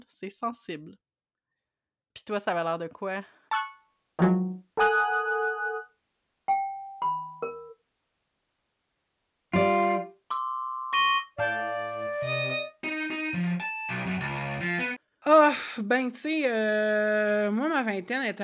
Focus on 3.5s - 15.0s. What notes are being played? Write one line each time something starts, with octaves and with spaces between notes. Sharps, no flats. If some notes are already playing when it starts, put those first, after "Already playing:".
A5 C#6 E6 F#6 C#7
D#3 F3 F#3 G#3
A4 A#4 F#5 G#5 D#6 F#6
G5
B5
A#4
G3 F4 D5
C6 D6 E6
C#6 A#6 D#7 G7
A2 D5 F5 A5 G6
C3 D#5 D#6
D#4
D#4
F3
A5
B1
F#2
C#2
F3
B3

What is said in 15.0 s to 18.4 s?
Ah, ben, tu sais, euh, moi, ma vingtaine était